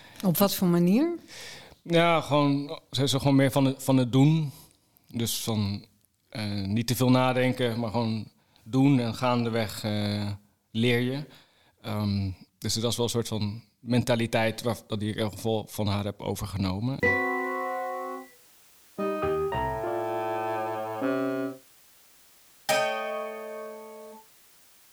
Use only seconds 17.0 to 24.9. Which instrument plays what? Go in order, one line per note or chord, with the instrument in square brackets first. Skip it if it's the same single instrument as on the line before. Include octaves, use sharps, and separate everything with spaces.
[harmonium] C4 F#4 [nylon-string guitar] B4 [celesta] B6
[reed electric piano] G3 [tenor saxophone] D#4
[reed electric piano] D#2 G4 D#6
[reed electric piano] C2 A#5 [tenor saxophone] A2
[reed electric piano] F4 D5
[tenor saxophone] C3 [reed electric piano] C#4
[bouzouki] A3 C#5 D#5 G5